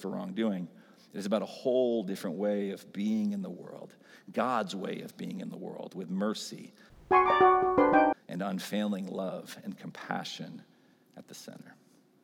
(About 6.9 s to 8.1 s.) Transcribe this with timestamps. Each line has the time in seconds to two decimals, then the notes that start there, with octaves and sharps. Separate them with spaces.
7.11 F#4 G#5 C6 C#6
7.26 D5 A#5 D6
7.41 F#4
7.63 F#4
7.78 D4 B4 C5 D5 C6
7.92 D4 D#4 G5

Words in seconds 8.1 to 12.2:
and unfailing love and compassion at the center.